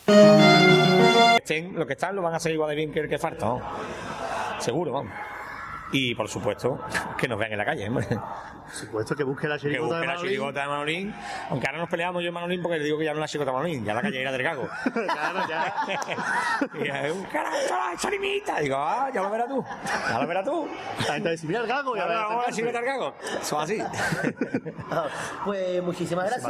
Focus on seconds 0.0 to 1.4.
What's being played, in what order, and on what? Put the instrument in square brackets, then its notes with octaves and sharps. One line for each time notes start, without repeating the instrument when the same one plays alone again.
[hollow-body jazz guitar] G#3 [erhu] D#5
[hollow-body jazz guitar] D#3
[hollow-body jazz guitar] F#3 [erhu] F5
[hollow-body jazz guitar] F#3
[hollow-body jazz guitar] D#2 [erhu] F5
[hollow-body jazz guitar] F#3
[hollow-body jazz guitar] A#3 [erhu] F5
[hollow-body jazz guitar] A#3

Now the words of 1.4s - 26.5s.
estén, los que están lo van a hacer igual de bien que el que falta. Seguro. Y por supuesto, que nos vean en la calle, hombre. Por supuesto que busque la Que chirigota busque de la Manolín. chirigota de Manolín. Aunque ahora nos peleamos yo y Manolín porque le digo que ya no es la chirigota de Manolín, ya la callejera del gago. Claro, ya. y es un carajo, chorimita. Digo, ah, ya lo verás tú. Ya lo verás tú. Gente dice, mira el gago y Ya ahora lo vamos a la chirigota del gago. Eso así. Ah, Pues muchísimas gracias.